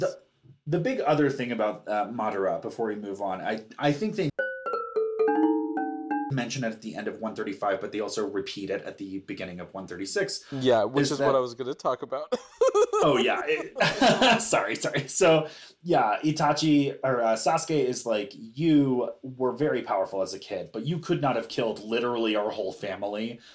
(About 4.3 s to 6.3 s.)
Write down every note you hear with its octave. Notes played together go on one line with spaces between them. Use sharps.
C5
B4
A#4
A4
A4
D4
D#4
E4
C#4
D4